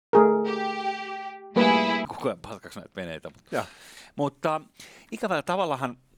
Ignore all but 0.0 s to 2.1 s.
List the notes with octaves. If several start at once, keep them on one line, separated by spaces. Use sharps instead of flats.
A3 G#4 A#4
G4
G3 A3 A#3 E4 G#4 B4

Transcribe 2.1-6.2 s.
koko ajan paskaksi näitä veneitä. Mutta, mutta ikävällä tavallahan,